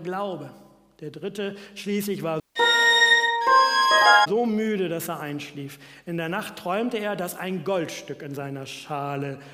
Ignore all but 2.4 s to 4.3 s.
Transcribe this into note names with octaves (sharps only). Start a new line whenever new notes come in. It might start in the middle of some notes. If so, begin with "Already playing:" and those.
A#4 A#6
C5 G#6
D#5
F5 G#5